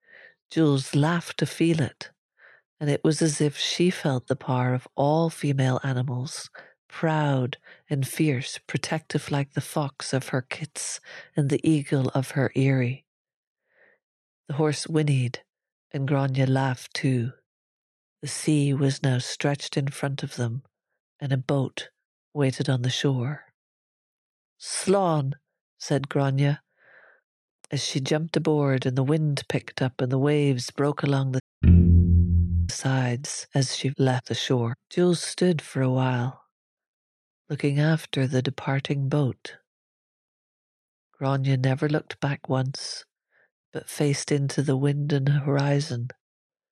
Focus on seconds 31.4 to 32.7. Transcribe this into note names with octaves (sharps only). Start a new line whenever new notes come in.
E1 F2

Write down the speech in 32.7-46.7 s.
sides as she left the shore. Jules stood for a while, looking after the departing boat. Grania never looked back once, but faced into the wind and horizon.